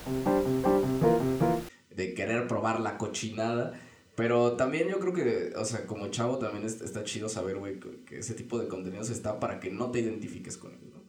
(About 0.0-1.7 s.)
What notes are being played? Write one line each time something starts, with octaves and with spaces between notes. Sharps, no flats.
C3
G3 D4 G4 C5
C3
G3 D4 G4 C5
C3
E3 A#3 F4 A#4
C3
E3 A#3 F4 A#4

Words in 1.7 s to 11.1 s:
de querer probar la cochinada. Pero también yo creo que, o sea, como chavo también está chido saber, güey, que ese tipo de contenidos está para que no te identifiques con él, ¿no?